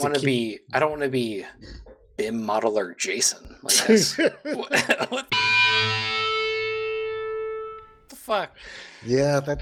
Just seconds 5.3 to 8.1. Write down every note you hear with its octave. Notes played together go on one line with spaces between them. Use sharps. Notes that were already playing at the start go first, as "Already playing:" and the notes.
A4 B5